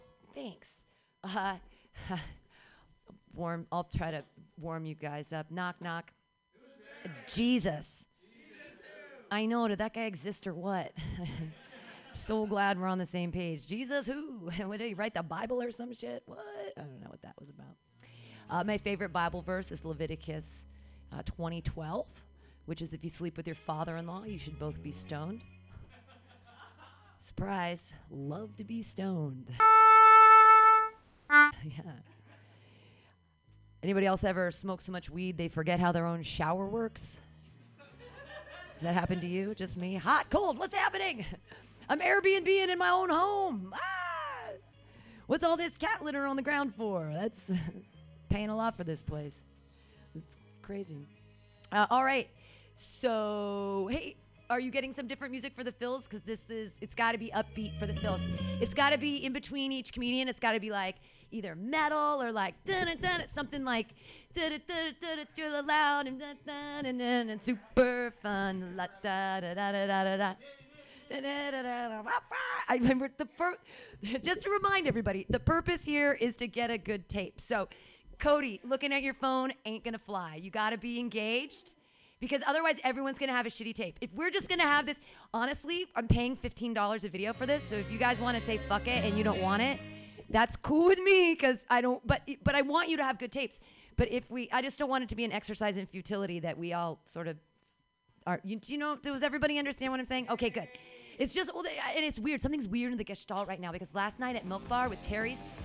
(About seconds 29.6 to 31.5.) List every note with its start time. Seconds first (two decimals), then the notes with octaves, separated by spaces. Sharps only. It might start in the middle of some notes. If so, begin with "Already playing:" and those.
Already playing: A4
31.31 D4